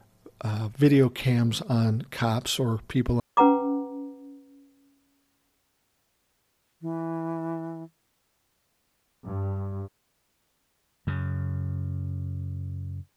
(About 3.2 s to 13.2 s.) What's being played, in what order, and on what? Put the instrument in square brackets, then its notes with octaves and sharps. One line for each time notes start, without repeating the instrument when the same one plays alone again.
[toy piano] C#4 B4 F#5 A#5 D6
[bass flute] E3
[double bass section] G2
[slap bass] F#2 C#3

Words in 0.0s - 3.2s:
uh, video cams on cops or people